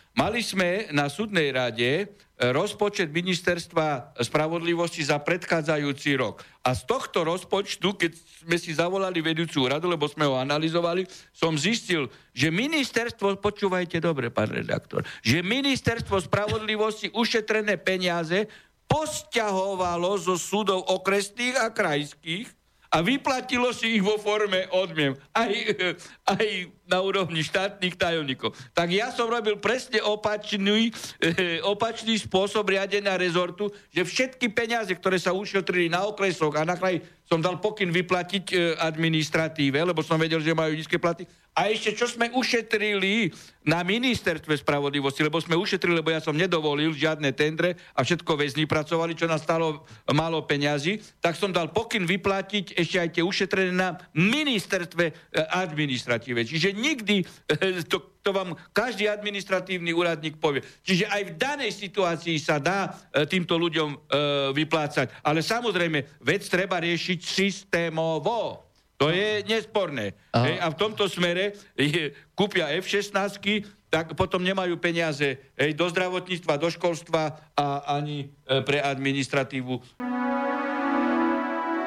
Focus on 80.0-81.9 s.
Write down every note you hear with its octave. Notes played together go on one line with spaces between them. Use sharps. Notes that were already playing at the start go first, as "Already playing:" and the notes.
Already playing: B3 C#4
D4
E4
E4
F#4